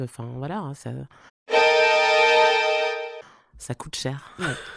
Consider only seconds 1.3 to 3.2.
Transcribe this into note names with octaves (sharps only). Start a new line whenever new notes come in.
A4 A#4 D#5 G5 A5 D#6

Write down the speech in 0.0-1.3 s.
Enfin voilà, hein, ça,